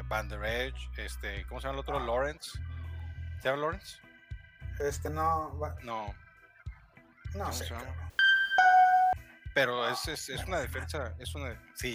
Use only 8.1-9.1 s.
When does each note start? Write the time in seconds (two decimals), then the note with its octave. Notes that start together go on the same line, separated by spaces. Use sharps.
8.19 G6
8.58 F#5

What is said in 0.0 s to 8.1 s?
Van Der Edge, este, ¿cómo se llama el otro? Lawrence. ¿Se llama Lawrence? Este no. No. No sé